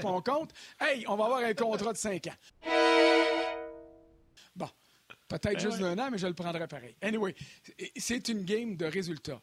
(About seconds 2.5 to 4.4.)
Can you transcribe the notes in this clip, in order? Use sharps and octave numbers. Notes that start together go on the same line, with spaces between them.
E4 A#4 D#5 F#5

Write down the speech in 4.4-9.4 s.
Bon, Peut-être ben juste d'un an, mais je le prendrai pareil. Anyway, c'est une game de résultats.